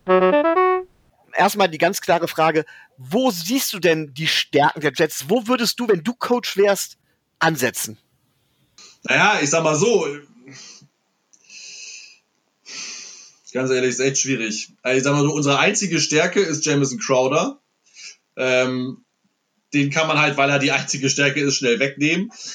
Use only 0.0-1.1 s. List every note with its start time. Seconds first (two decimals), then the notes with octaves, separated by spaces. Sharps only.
0.09 F#3
0.20 F#3
0.32 D4
0.44 E4
0.55 F#4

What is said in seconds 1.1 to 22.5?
erstmal die ganz klare Frage, wo siehst du denn die Stärken der Jets? Wo würdest du, wenn du Coach wärst, ansetzen? Naja, ich sag mal so, ganz ehrlich, ist echt schwierig. Also ich sag mal so, unsere einzige Stärke ist Jamison Crowder. Ähm, den kann man halt, weil er die einzige Stärke ist, schnell wegnehmen.